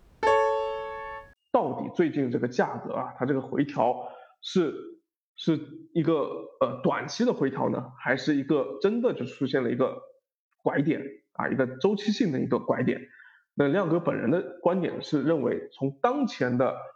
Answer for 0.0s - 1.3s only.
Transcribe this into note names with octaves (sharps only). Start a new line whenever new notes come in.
A4 C#5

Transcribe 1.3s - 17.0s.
到底最近这个价格啊，它这个回调是是一个呃短期的回调呢，还是一个真的就出现了一个拐点啊，一个周期性的一个拐点？那亮哥本人的观点是认为，从当前的